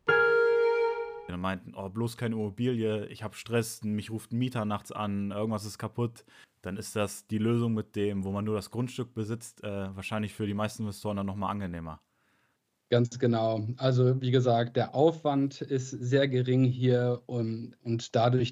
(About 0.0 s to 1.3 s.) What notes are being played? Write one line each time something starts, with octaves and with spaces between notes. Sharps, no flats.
G#4 A#4 F6 G#6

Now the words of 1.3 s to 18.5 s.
dann meinten, oh, bloß keine Immobilie, ich habe Stress, mich ruft ein Mieter nachts an, irgendwas ist kaputt, dann ist das die Lösung mit dem, wo man nur das Grundstück besitzt, äh, wahrscheinlich für die meisten Investoren dann nochmal angenehmer. Ganz genau. Also wie gesagt, der Aufwand ist sehr gering hier und, und dadurch,